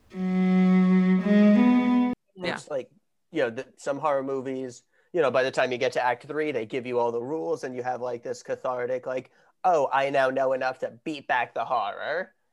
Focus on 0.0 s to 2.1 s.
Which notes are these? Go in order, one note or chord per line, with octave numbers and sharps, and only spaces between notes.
F#3
G#3
B3